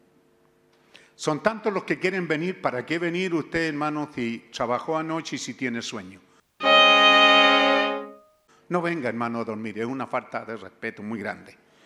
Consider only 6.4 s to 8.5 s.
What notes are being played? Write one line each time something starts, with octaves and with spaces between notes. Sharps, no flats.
G#3 C4 C#4 D#5